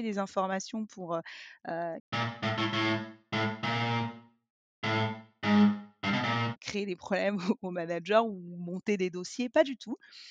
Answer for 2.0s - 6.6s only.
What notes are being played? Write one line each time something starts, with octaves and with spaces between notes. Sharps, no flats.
A#2
A2
A2
A2
A2
A#2
A2
G#2
G2
B2
A#2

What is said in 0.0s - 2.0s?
des informations pour euh, euh